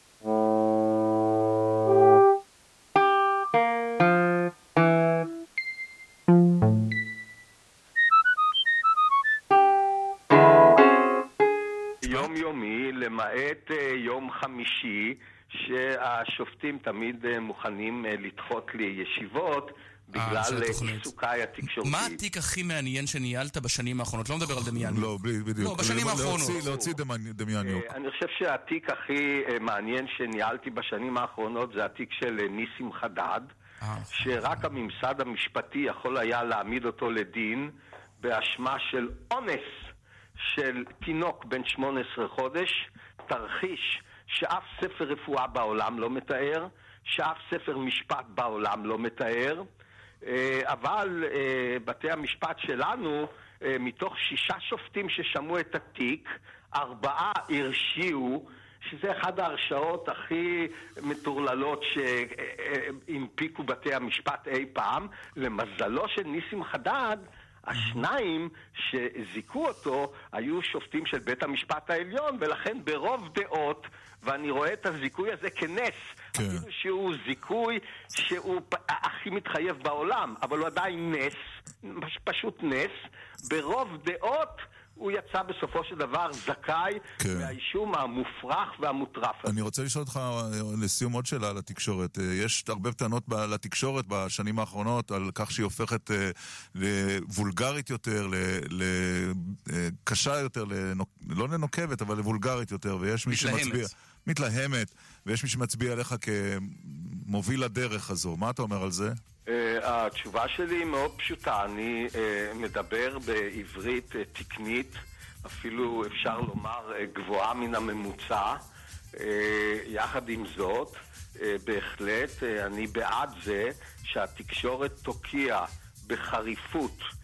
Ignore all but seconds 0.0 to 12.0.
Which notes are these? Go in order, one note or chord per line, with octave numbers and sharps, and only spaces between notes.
A2
G4
G4
A#3
F3
E3
C7
F3
A2
B6
A#6
E6
F#6
D#6
G7
A#6
E6
D#6
C#6
A6
G4
E2 D3 G#3 B3 E4
C4 C#4 F#4 G#4 C5
G#4